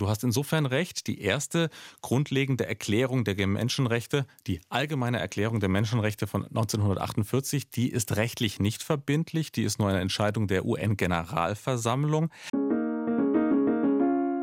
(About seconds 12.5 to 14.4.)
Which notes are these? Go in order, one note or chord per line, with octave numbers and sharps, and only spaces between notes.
G#3 C#4
A#3 D#4
A#3
G#3 C#4
A#3 D#4
G#3 C#4
A#3 D#4
G#3 C#4
C#4 F4